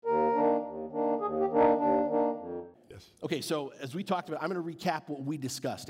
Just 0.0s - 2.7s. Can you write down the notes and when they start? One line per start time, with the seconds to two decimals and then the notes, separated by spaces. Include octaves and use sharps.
0.05 D#2 A#4
0.35 D#3 A#3 D4
0.63 D#2
0.92 D#3 A#3 D4
1.20 D#2 G#4
1.40 G4
1.50 D#3 A#3 D4
1.59 D#4
1.78 D#2 D4
2.07 D#3 A#3 D4
2.36 F2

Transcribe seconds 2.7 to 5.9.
Yes. Okay, so as we talked about, I'm going to recap what we discussed.